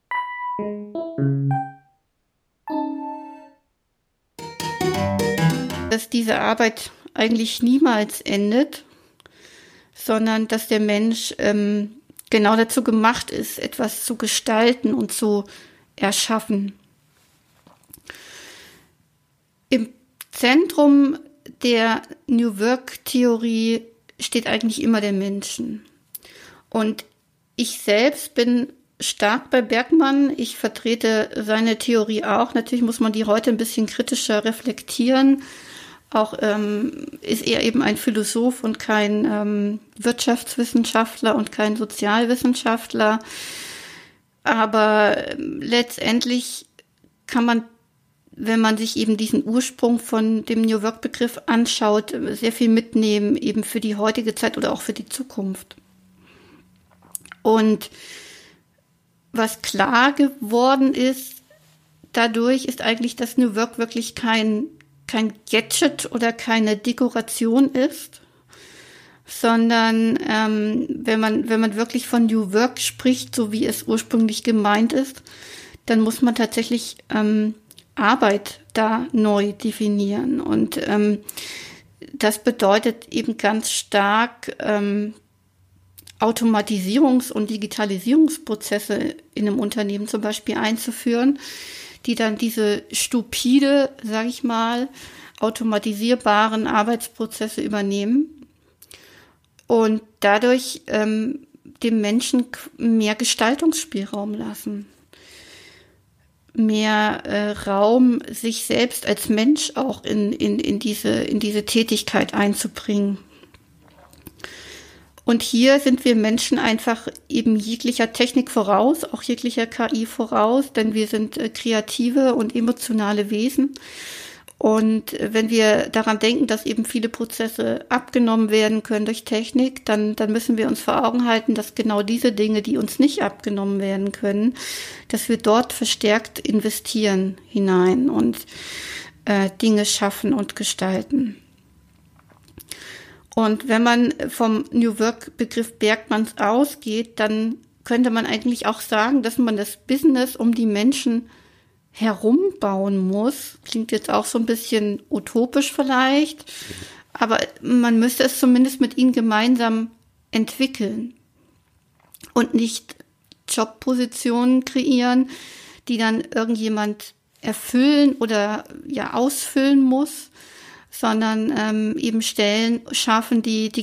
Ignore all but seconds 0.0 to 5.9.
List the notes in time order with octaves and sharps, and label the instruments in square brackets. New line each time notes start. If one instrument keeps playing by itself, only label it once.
[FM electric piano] B5
G#3
E4
C#3
G5
C#4 D#4 A5
[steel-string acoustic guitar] A#4
A#4
F#4
G2
A#4
E3
C4
F2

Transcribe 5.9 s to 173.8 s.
dass diese Arbeit eigentlich niemals endet, sondern dass der Mensch ähm, genau dazu gemacht ist, etwas zu gestalten und zu erschaffen. Im Zentrum der New Work Theorie steht eigentlich immer der Menschen. Und ich selbst bin stark bei Bergmann. Ich vertrete seine Theorie auch. Natürlich muss man die heute ein bisschen kritischer reflektieren. Auch ähm, ist er eben ein Philosoph und kein ähm, Wirtschaftswissenschaftler und kein Sozialwissenschaftler. Aber ähm, letztendlich kann man, wenn man sich eben diesen Ursprung von dem New Work Begriff anschaut, sehr viel mitnehmen, eben für die heutige Zeit oder auch für die Zukunft. Und was klar geworden ist, dadurch ist eigentlich, dass New Work wirklich kein kein Gadget oder keine Dekoration ist, sondern ähm, wenn man wenn man wirklich von New Work spricht, so wie es ursprünglich gemeint ist, dann muss man tatsächlich ähm, Arbeit da neu definieren. Und ähm, das bedeutet eben ganz stark ähm, Automatisierungs- und Digitalisierungsprozesse in einem Unternehmen zum Beispiel einzuführen, die dann diese stupide, sage ich mal, automatisierbaren Arbeitsprozesse übernehmen und dadurch ähm, dem Menschen mehr Gestaltungsspielraum lassen, mehr äh, Raum, sich selbst als Mensch auch in, in, in, diese, in diese Tätigkeit einzubringen. Und hier sind wir Menschen einfach eben jeglicher Technik voraus, auch jeglicher KI voraus, denn wir sind äh, kreative und emotionale Wesen. Und äh, wenn wir daran denken, dass eben viele Prozesse abgenommen werden können durch Technik, dann, dann müssen wir uns vor Augen halten, dass genau diese Dinge, die uns nicht abgenommen werden können, dass wir dort verstärkt investieren hinein und äh, Dinge schaffen und gestalten. Und wenn man vom New Work Begriff Bergmanns ausgeht, dann könnte man eigentlich auch sagen, dass man das Business um die Menschen herumbauen muss. Klingt jetzt auch so ein bisschen utopisch vielleicht, aber man müsste es zumindest mit ihnen gemeinsam entwickeln und nicht Jobpositionen kreieren, die dann irgendjemand erfüllen oder ja ausfüllen muss, sondern ähm, eben Stellen schaffen, die, die